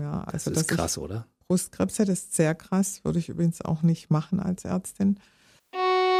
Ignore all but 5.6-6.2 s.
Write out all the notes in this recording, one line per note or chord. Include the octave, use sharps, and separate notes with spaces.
F#4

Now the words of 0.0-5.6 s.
Ja, Das also ist dass ich- krass, oder? Brustkrebs, das ist sehr krass, würde ich übrigens auch nicht machen als Ärztin.